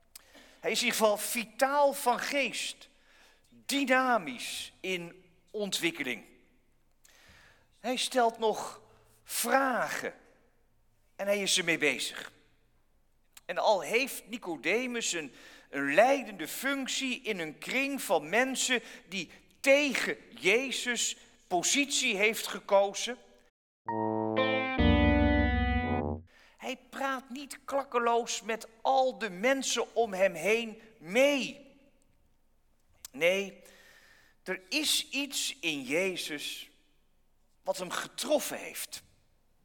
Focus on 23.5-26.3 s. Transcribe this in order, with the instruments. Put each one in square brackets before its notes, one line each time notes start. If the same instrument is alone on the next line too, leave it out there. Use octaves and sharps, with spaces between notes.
[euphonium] A2 [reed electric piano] A#5
[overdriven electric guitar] C4 [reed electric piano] C5
[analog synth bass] C2 [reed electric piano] F2 A#3 [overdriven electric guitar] B3 [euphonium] D4
[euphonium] D2